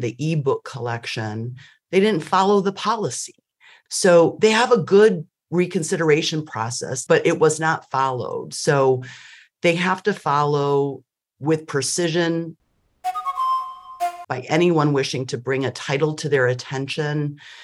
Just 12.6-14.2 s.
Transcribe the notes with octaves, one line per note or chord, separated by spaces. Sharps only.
F#5
D#6
C#6
C6
F5